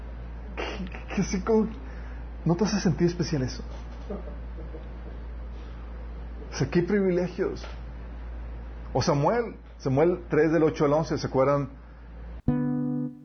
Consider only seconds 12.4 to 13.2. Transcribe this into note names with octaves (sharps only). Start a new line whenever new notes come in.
D3 B3